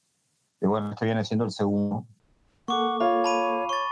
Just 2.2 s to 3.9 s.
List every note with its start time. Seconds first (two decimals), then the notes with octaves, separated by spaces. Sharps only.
2.68 A#3 A4 F#5 C#6 D6
3.00 F4 C#5 B5
3.24 A5 B5 D#7
3.69 C#5 C#6 A6